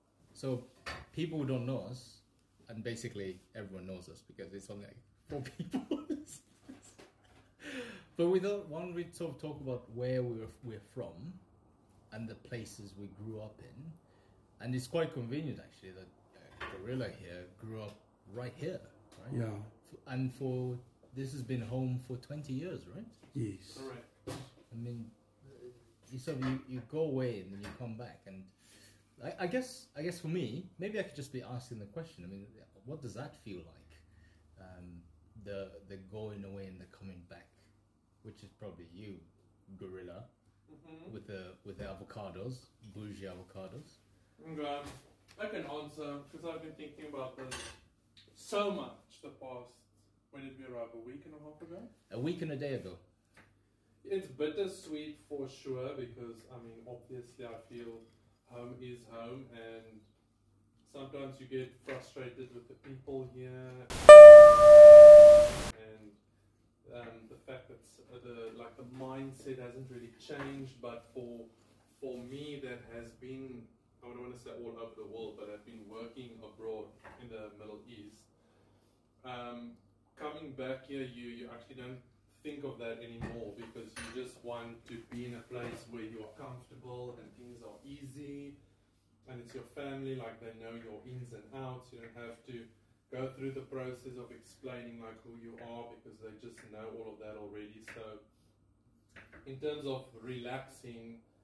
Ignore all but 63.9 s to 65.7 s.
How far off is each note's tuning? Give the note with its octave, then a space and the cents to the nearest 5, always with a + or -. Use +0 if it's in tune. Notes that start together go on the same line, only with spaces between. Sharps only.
D5 +30